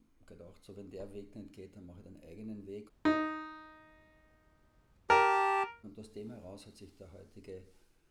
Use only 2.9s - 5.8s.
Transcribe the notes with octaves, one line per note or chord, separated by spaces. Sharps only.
D#4
G4 A#4 A5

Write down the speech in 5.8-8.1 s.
Und aus dem heraus hat sich der heutige,